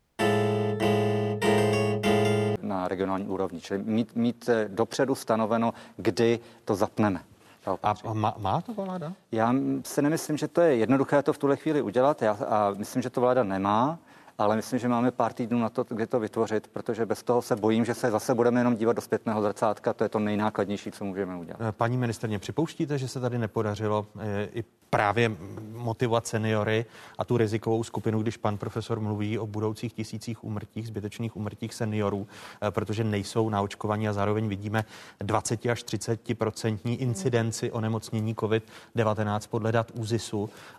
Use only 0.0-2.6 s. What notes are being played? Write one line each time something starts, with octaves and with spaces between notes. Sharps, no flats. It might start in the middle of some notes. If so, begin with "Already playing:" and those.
A2 F3 G#3 A4
A2 F3 G#3
A2 F3 G#3 A#4
C5
C#5
A2 F3 G#3 F5
F5